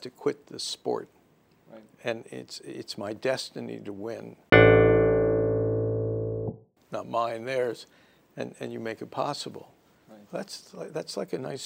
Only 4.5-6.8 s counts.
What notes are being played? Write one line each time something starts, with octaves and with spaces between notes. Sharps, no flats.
A1 D4 F#5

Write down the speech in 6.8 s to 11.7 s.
not mine, theirs. And, and you make it possible. Right. That's, like, that's like a nice